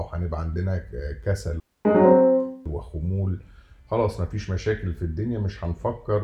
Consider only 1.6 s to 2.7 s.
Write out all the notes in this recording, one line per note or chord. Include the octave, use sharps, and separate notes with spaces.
G#3
F#3
C4